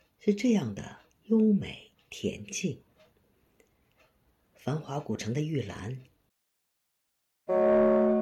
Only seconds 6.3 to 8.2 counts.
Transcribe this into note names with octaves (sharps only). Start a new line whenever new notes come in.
F#3 A3 D#5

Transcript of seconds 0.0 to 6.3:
是这样的优美恬静，繁华古城的玉兰